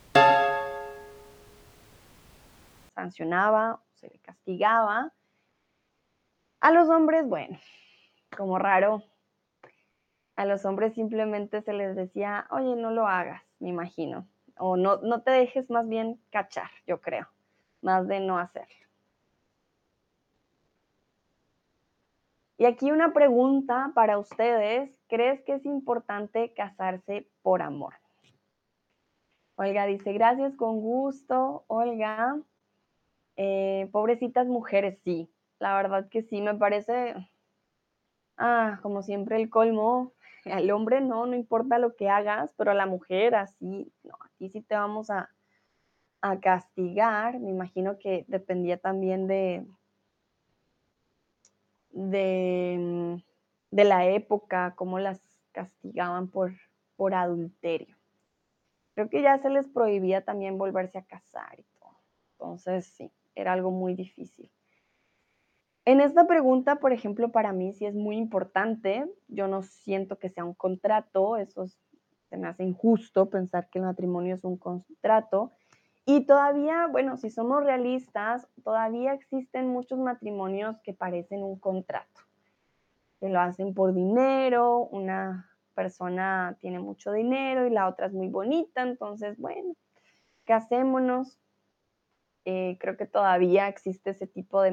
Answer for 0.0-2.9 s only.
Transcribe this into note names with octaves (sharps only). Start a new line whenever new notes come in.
G#4 C#5 F5 A5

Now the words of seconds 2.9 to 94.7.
sancionaba, se le castigaba, a los hombres, bueno, como raro, a los hombres simplemente se les decía, oye, no lo hagas, me imagino. O no, no te dejes más bien cachar, yo creo, más de no hacerlo. Y aquí una pregunta para ustedes. ¿Crees que es importante casarse por amor? Olga dice, gracias, con gusto. Olga, eh, pobrecitas mujeres, sí. La verdad que sí, me parece, ah, como siempre el colmo. Al hombre no, no importa lo que hagas, pero a la mujer así, no, aquí sí te vamos a, a castigar. Me imagino que dependía también de, de, de la época, cómo las castigaban por, por adulterio. Creo que ya se les prohibía también volverse a casar y todo. Entonces, sí, era algo muy difícil. En esta pregunta, por ejemplo, para mí sí es muy importante. Yo no siento que sea un contrato, eso se me hace injusto pensar que el matrimonio es un contrato. Y todavía, bueno, si somos realistas, todavía existen muchos matrimonios que parecen un contrato, que lo hacen por dinero, una persona tiene mucho dinero y la otra es muy bonita, entonces, bueno, casémonos. Eh, creo que todavía existe ese tipo de